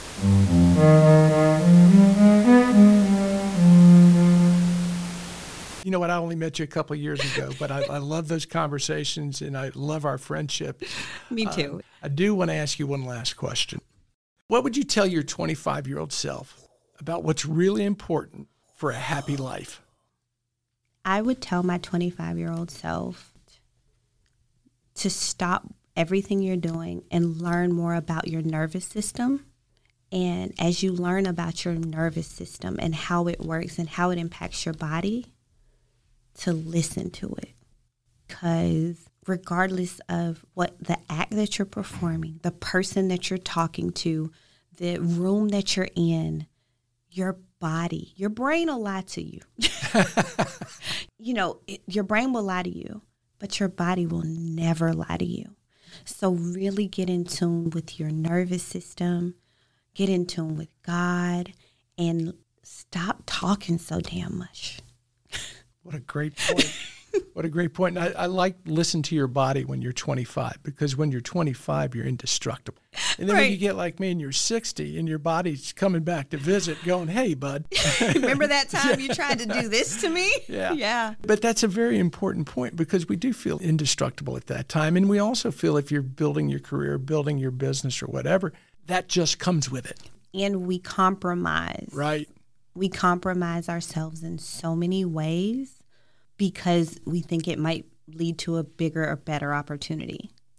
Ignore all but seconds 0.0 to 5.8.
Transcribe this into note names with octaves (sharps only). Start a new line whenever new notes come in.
G2
F2
D#3
D#3
D#3
F3
G3
G#3
B3
G#3
G3
F3
F3